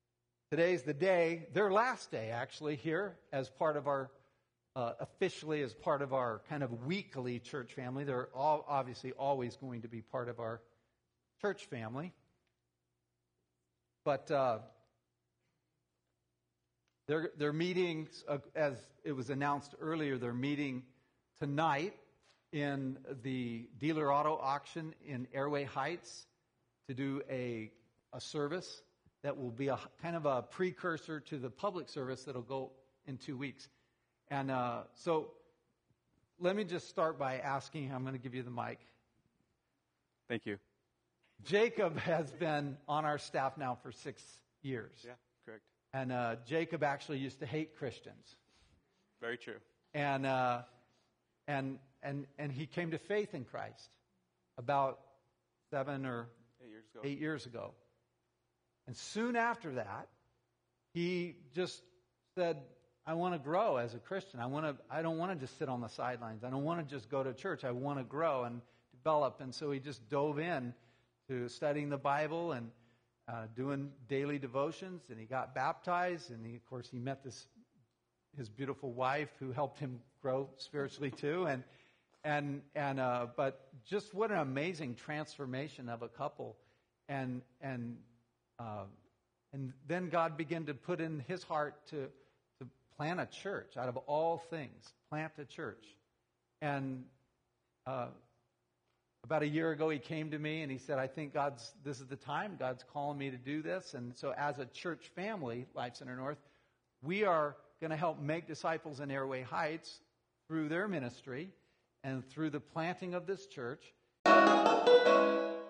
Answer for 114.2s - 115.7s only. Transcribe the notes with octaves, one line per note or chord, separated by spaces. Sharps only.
G#3 C#4 E4 F#4
G#4
A4
B4
G#3 C#4 E4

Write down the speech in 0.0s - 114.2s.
today's the day, their last day actually, here as part of our, uh, officially as part of our kind of weekly church family. They're all obviously always going to be part of our church family. But uh, their, their meetings, uh, as it was announced earlier, they're meeting tonight in the dealer auto auction in Airway Heights to do a, a service that will be a kind of a precursor to the public service that'll go in two weeks. And uh, so let me just start by asking, I'm going to give you the mic. Thank you. Jacob has been on our staff now for six years. Yeah, correct. And uh, Jacob actually used to hate Christians. Very true. And uh, and, and, and he came to faith in Christ about seven or Eight years ago. eight years ago. And soon after that, he just said, I want to grow as a Christian. I, want to, I don't want to just sit on the sidelines. I don't want to just go to church. I want to grow and develop. And so he just dove in to studying the Bible and uh, doing daily devotions. And he got baptized. And he, of course, he met this his beautiful wife who helped him grow spiritually too. And and and uh, but just what an amazing transformation of a couple. And and uh, and then God began to put in his heart to to plant a church out of all things, plant a church. And uh, about a year ago, he came to me and he said, "I think God's this is the time. God's calling me to do this." And so, as a church family, Life Center North, we are going to help make disciples in Airway Heights through their ministry and through the planting of this church.